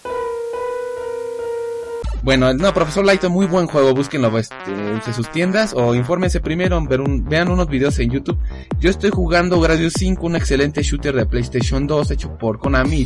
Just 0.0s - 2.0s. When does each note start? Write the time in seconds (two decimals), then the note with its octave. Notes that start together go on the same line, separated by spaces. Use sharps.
0.05 B4
0.10 A#4
0.53 B4
0.97 A#4
1.39 A#4
1.83 A#4